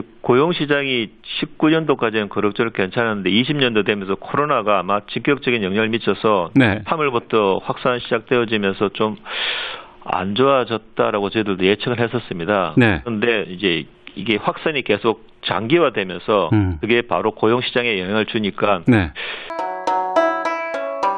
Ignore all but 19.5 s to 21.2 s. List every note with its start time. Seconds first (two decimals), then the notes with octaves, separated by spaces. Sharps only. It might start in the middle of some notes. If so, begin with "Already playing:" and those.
Already playing: E4
19.59 F#3
19.87 F#3
20.16 E4
20.45 E4
20.74 C#4
21.03 G3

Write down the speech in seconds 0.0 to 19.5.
고용 시장이 19년도까지는 그럭저럭 괜찮았는데 20년도 되면서 코로나가 아마 직격적인 영향을 미쳐서 네. 3월부터 확산 시작되어지면서 좀 안 좋아졌다라고 저희들도 예측을 했었습니다. 네. 그런데 이제 이게 확산이 계속 장기화되면서 음. 그게 바로 고용 시장에 영향을 주니까 네.